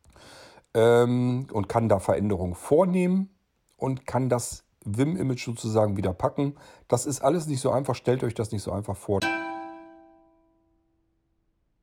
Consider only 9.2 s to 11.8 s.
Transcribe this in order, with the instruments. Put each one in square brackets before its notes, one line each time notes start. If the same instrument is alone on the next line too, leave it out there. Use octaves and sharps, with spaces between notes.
[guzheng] E4 G5